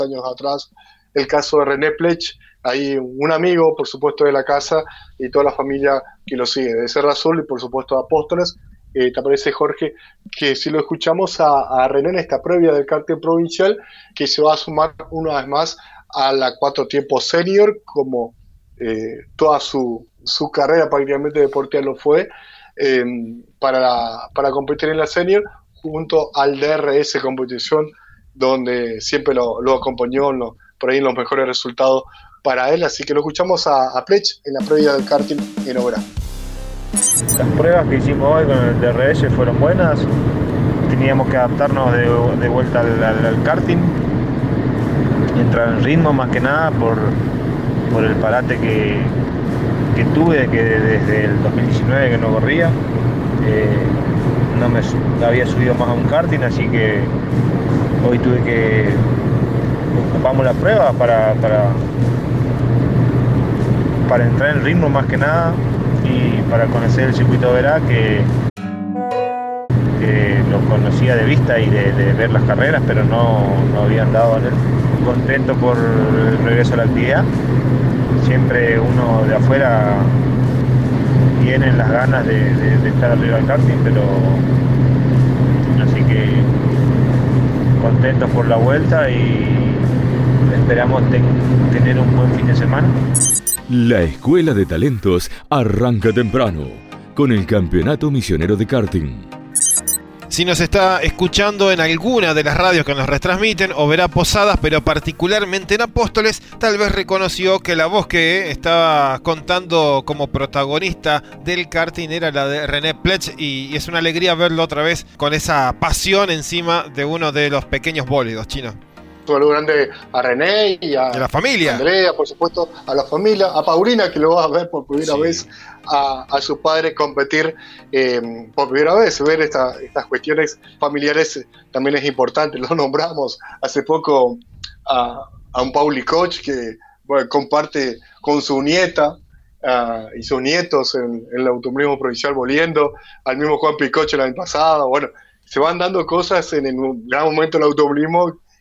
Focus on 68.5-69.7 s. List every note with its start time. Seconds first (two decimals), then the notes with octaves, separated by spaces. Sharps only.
68.57 G2 F#3 G#3
68.95 B3
69.11 A#4 B4 C#5